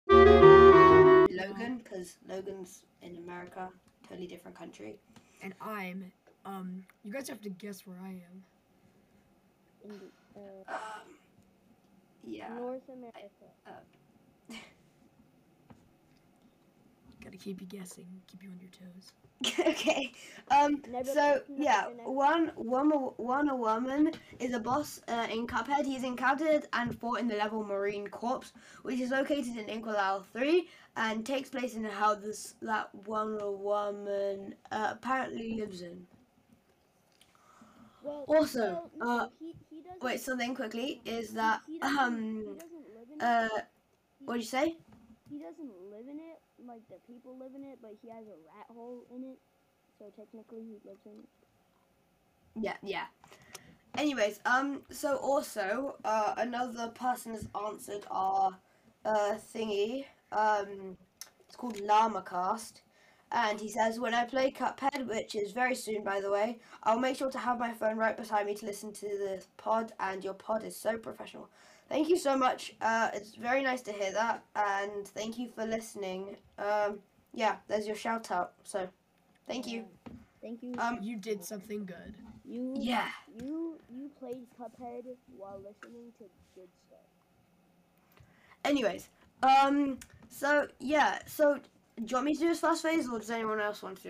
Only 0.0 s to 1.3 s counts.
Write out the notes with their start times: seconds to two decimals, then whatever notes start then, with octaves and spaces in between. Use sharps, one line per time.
0.09 D#2 F4 G4
0.24 D#2 F#4 G#4
0.41 D#3 F4 G4
0.55 D#2
0.71 D#3 E4 F#4
0.87 F#2
1.03 E4 F#4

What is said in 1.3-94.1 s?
Logan, because Logan's in America, totally different country. And I'm. Um. You guys have to guess where I am. In uh, Um, yeah. North America. Gotta keep you guessing. Keep you on your toes. okay. Um. Never- So never- yeah, never- one one Werner Werman is a boss uh, in Cuphead. He's encountered and fought in the level Murine Corps, which is located in Inkwell 3 and takes place in how this, that Werner Werman uh, apparently lives in. Well, Also, well, no, uh, he, he Wait, something quickly is that he he um live in uh what'd you say? He doesn't live in it like the people live in it, but he has a rat hole in it. So technically, he lives in it. Yeah, yeah. Anyways, um, so also, uh, another person has answered our, uh, thingy, um, it's called LlamaCast, and he says, when I play Cuphead, which is very soon, by the way, I'll make sure to have my phone right beside me to listen to the pod, and your pod is so professional. Thank you so much, uh, it's very nice to hear that, and thank you for listening. Um, yeah, there's your shout out, so, thank you. Thank you. Um, You did something good. you yeah. you you played Cuphead while listening to good stuff. Anyways, um, so yeah, so do you want me to do this first phase, or does anyone else want to do